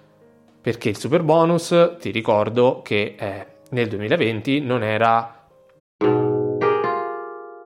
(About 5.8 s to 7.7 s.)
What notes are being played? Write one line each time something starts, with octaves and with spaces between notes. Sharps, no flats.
G#2 B2
G4 G#4 A#4
F4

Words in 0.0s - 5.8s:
Perché il super bonus, ti ricordo che eh, nel 2020 non era